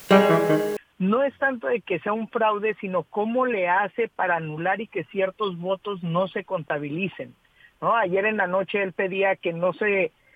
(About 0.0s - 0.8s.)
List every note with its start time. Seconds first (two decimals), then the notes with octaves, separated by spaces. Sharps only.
0.11 G3 G#3
0.29 E3
0.49 D#3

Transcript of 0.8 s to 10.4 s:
No es tanto de que sea un fraude, sino cómo le hace para anular y que ciertos votos no se contabilicen. Ayer en la noche él pedía que no se